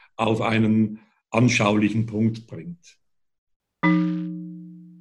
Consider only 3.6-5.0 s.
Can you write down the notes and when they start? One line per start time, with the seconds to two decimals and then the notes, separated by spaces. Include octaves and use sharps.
3.83 F3 D#4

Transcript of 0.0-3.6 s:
auf einen anschaulichen Punkt bringt.